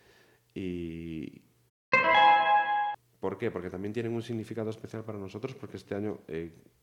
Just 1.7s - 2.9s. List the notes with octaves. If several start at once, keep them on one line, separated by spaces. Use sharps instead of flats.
C5
E4
G#5